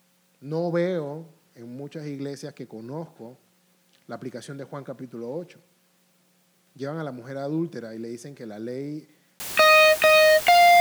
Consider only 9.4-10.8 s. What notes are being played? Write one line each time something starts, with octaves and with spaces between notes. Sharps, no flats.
D#5
D#5
F5